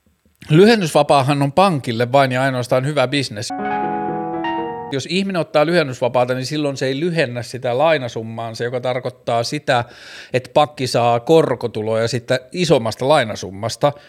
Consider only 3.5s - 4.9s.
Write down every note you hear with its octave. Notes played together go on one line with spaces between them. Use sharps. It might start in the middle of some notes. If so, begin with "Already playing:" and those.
Already playing: C#4 F#5
G#3
F#5
G#5
E3
E3
E4
A#5
A#3